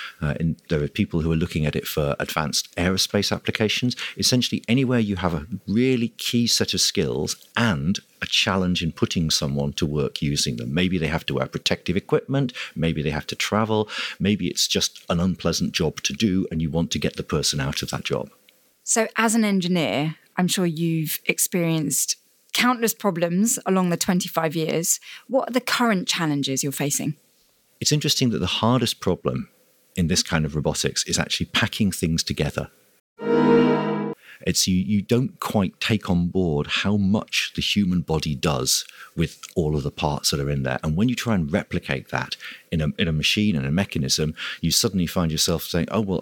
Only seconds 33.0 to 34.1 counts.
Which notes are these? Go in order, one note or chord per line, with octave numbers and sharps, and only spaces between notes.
D#3 G#3 B3 E4 A#4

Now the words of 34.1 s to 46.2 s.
It's you, you don't quite take on board how much the human body does with all of the parts that are in there. And when you try and replicate that in a, in a machine and a mechanism, you suddenly find yourself saying, oh, well,